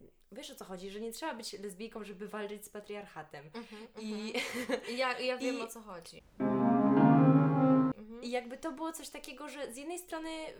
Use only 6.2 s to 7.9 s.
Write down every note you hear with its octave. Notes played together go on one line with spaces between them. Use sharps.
C3 G#3
A#3
C#3
G#3
C#3
D#3 A#3
C4
C#4
C4